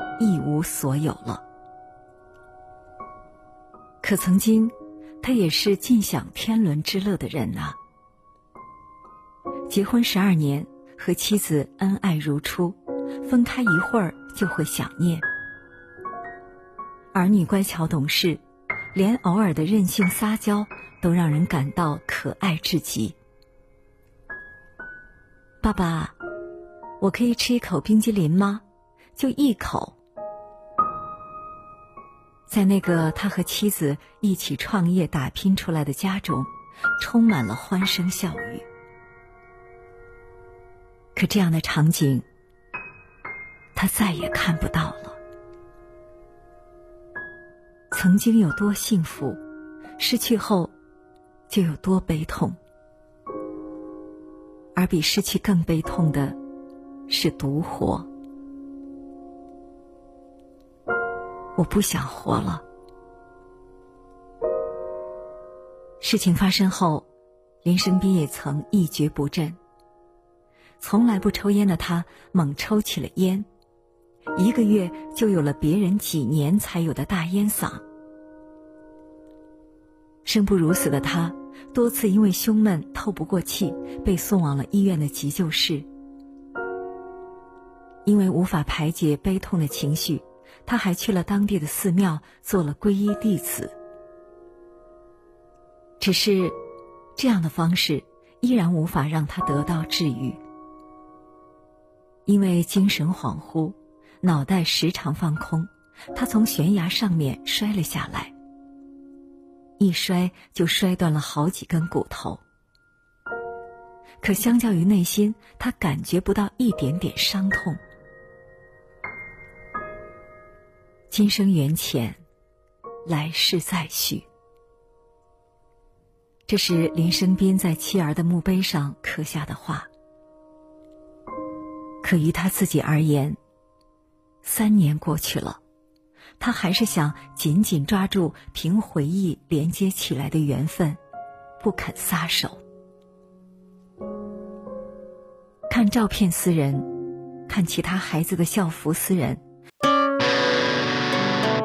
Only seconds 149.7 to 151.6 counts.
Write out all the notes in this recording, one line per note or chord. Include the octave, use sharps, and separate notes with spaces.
C#4 D5
B2 D3 B4
G3 C#5
A3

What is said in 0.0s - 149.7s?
一无所有了。可曾经，他也是尽享天伦之乐的人呐。结婚十二年，和妻子恩爱如初，分开一会儿就会想念。儿女乖巧懂事，连偶尔的任性撒娇都让人感到可爱至极。爸爸，我可以吃一口冰激凌吗？就一口。在那个他和妻子一起创业打拼出来的家中，充满了欢声笑语。可这样的场景，他再也看不到了。曾经有多幸福，失去后就有多悲痛。而比失去更悲痛的，是独活。我不想活了。事情发生后，林生斌也曾一蹶不振。从来不抽烟的他，猛抽起了烟，一个月就有了别人几年才有的大烟嗓。生不如死的他，多次因为胸闷透不过气，被送往了医院的急救室。因为无法排解悲痛的情绪。他还去了当地的寺庙做了皈依弟子，只是这样的方式依然无法让他得到治愈，因为精神恍惚，脑袋时常放空，他从悬崖上面摔了下来，一摔就摔断了好几根骨头，可相较于内心，他感觉不到一点点伤痛。今生缘浅，来世再续。这是林生斌在妻儿的墓碑上刻下的话。可于他自己而言，三年过去了，他还是想紧紧抓住凭回忆连接起来的缘分，不肯撒手。看照片私人，看其他孩子的校服私人。